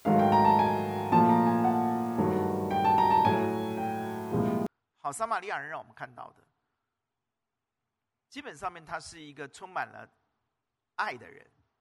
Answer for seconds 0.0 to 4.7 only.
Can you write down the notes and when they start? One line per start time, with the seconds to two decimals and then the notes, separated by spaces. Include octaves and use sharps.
0.05 G#2 D#3 F#3 A3 F5
0.19 G5
0.32 A#5
0.45 A5
0.59 G#5
1.12 A#2 F3 A3 A5
1.29 A#5
1.47 G#5
1.64 F#5
2.18 G2 D#3 F#3 A3
2.71 G5
2.84 A5
2.98 A#5
3.10 A5
3.25 A2 F#3 A3 G#5
3.77 G5
4.31 C2 A#2 F3 G#3